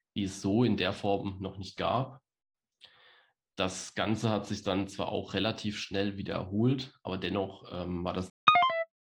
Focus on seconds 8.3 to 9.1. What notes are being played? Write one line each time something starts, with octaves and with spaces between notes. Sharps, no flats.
D#6
F5
C6
E5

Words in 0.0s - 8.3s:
die es so in der Form noch nicht gab. Das Ganze hat sich dann zwar auch relativ schnell wiederholt, aber dennoch ähm, war das